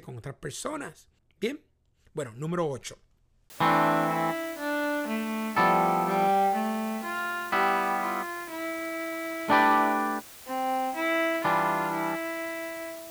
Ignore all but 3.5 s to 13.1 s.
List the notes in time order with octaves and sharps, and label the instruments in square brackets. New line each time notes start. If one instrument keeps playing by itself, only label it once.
[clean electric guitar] E3 A3 C4 [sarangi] D4
[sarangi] E4
D4
A3
[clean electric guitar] F3 B3 E4 A4 D5 [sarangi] G3
[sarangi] G3
A3
F4
[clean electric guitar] G3 B3 E4 [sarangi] G4
[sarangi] F4
E4
[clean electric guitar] A3 D4 G4 B4 D5
[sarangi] C4
E4
[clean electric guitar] E3 G3 D4 [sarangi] F4
[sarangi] E4